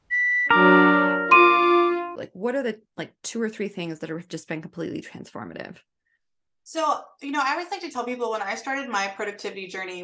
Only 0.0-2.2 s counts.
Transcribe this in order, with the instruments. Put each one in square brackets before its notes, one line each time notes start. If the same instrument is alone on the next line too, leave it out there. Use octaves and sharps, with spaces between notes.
[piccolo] B6
[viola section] F#3 D4 [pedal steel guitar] A#4 [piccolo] D6
[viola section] F4 [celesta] C6 D#7 [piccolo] D6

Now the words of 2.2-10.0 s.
Like what are the like two or three things that have just been completely transformative? So, you know, I always like to tell people when I started my productivity journey,